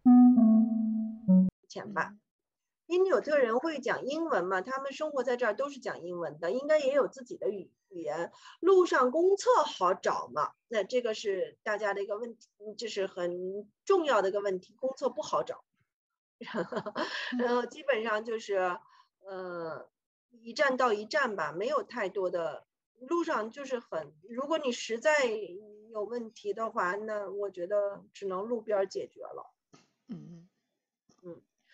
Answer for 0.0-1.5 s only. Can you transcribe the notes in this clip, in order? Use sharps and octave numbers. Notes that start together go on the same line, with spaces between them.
B3
A3
F#3